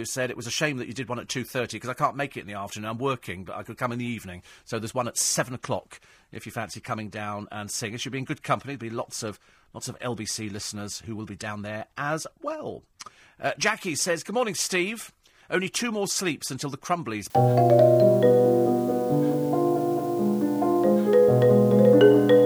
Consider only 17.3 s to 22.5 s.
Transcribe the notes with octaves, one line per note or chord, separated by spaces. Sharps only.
B2 G5
F4 F5
D5
F4 D#5
G3 D#5
B3 B4
F4
B3
B3
D3
D4
F4
F4
F4
G#3
D4
F4
G#3 C5
G#4
B4
B2
B4
G#3
G#3 B4
C5
B4
D4
G#4
D4
B4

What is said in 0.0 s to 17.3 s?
who said it was a shame that you did one at two thirty, because I can't make it in the afternoon, I'm working, but I could come in the evening. So there's one at seven o'clock if you fancy coming down and seeing us. You'll be in good company. There'll be lots of lots of LBC listeners who will be down there as well. Uh, Jackie says, "Good morning, Steve." Only two more sleeps until the Crumblies